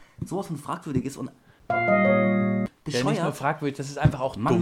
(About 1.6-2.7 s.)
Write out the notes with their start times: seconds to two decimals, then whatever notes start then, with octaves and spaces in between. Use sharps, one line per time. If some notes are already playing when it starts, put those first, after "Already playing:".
1.70 A#2 F5
1.87 G3 D#5
2.05 A#2 C#5
2.23 G3
2.40 A#2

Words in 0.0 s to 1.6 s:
sowas von fragwürdig ist und ja,